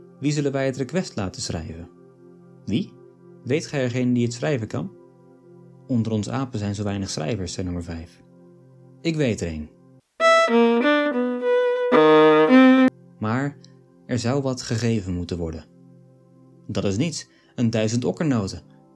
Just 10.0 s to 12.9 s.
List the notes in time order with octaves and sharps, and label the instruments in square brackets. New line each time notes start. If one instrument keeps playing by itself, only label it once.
[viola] E5
A#3
D4
B3
B4
D#3
C4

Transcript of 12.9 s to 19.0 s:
Maar er zou wat gegeven moeten worden. Dat is niets, een duizend okkernoten.